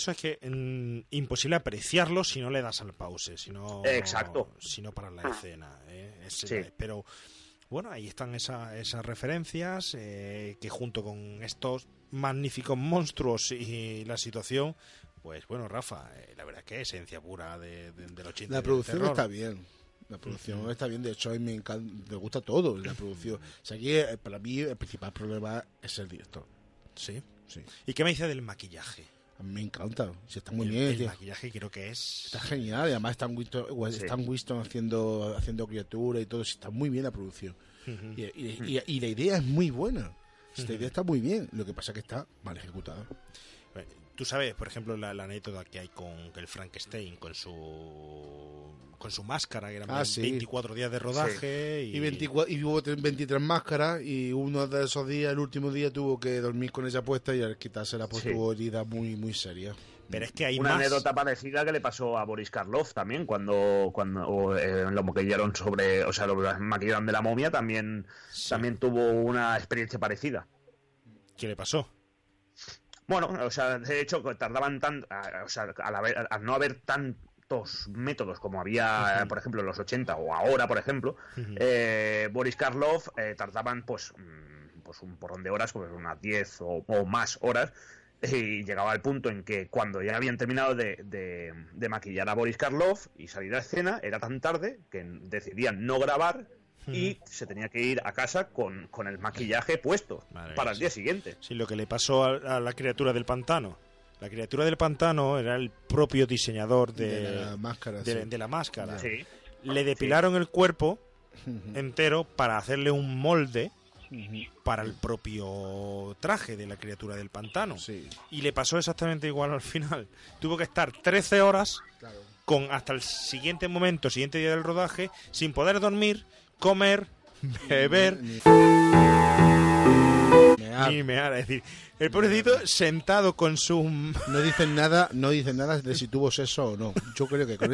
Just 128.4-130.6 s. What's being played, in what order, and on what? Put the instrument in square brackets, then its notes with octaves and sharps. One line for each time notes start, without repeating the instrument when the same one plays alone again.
[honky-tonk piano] E3 A4
E2
E2
C3
E3 B4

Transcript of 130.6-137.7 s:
mear. ni mear. Es decir, el pobrecito sentado con su... No dicen nada, no dicen nada de si tuvo sexo o no. Yo creo que con